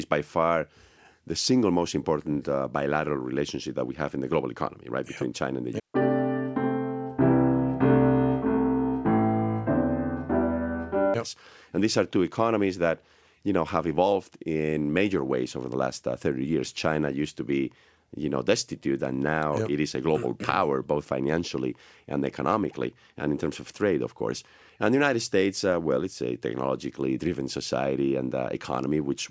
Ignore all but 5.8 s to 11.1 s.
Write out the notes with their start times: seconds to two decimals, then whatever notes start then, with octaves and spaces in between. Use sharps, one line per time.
5.94 C3 A3 D4 G4 D5
6.56 C3 A3 C4
7.18 C2 C3 E3 G3 E4
7.80 C2 C3 A3 D4
8.42 C2 C3 A3
9.05 A1 A2 E3
9.67 E2 D3 C4 E4 C5
10.29 E2 E3 G3 E4 G4
10.92 G3 D4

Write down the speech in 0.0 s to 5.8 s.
by far the single most important uh, bilateral relationship that we have in the global economy, right, between China and the Yep.